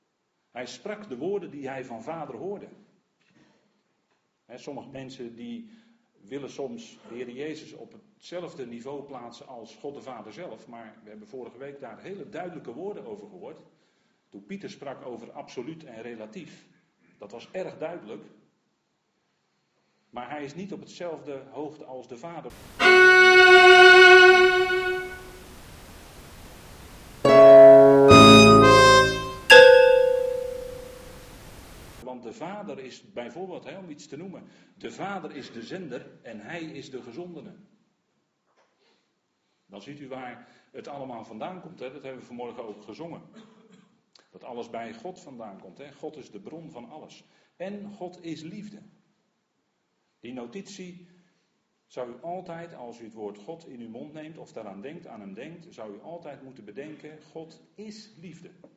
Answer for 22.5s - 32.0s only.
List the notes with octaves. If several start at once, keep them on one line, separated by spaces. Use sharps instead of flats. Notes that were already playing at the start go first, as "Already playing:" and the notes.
F#4 F#5
C#3 C#5 E5
A1 A2 G#4 D#6
C5
B4 C5 A5 G#6 F7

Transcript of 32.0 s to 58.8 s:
Want de Vader is bijvoorbeeld, hè, om iets te noemen, de Vader is de zender en hij is de gezondene. Dan ziet u waar het allemaal vandaan komt. Hè? Dat hebben we vanmorgen ook gezongen. Dat alles bij God vandaan komt. Hè? God is de bron van alles. En God is liefde. Die notitie zou u altijd, als u het woord God in uw mond neemt of daaraan denkt, aan hem denkt, zou u altijd moeten bedenken: God is liefde.